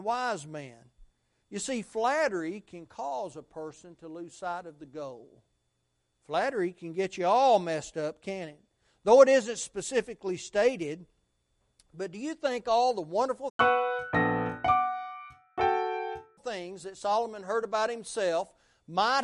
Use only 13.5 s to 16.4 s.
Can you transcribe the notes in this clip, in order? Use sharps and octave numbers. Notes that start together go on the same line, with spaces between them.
B4 F#5 C#6 E6 F#6
A#1 B3 A4 A#6
F#5 D6
F#4 A4 G5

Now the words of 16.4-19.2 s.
things that Solomon heard about himself might